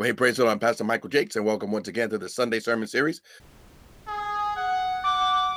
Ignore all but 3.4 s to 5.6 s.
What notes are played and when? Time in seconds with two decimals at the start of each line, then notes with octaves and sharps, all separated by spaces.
4.07 G#4
4.56 F#5
5.04 F#5 D6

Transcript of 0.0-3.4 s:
Well, hey, praise the Lord. I'm Pastor Michael Jakes, and welcome once again to the Sunday Sermon Series.